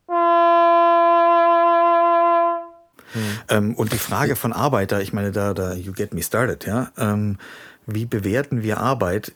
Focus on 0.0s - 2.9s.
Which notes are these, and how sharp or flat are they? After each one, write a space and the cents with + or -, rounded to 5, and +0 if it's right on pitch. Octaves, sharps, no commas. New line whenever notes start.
F4 -45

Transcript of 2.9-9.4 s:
Mhm. Ähm, und die Frage von Arbeiter, ich meine, da, da, you get me started, ja. Ähm, wie bewerten wir Arbeit?